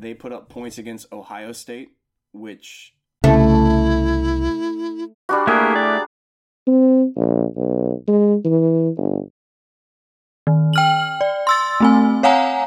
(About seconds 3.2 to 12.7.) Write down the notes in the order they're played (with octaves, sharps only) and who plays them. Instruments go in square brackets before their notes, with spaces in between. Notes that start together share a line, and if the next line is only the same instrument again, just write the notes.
[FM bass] C2 [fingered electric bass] C#3 [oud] A3 [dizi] E4
[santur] G3 D4 F#4 [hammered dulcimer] C6
[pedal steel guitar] A3 E4 G4 [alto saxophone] A#3 [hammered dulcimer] G#4 A#5
[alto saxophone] D5
[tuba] C4
A#1
B1
G#3
E3
G1
[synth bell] D#3
G5 F6 F#7
D5
C6 E6 A6
A3 C4 G#5
C#5 F5 F#5 G#5 A#5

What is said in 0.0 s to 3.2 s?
They put up points against Ohio State, which